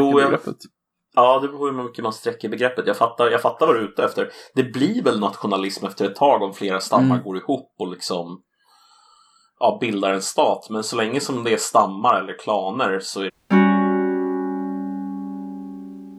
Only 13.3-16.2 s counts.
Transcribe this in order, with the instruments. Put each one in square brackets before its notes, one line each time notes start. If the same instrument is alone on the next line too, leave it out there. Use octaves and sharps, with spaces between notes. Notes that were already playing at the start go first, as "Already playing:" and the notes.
[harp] G3 C#4 F#4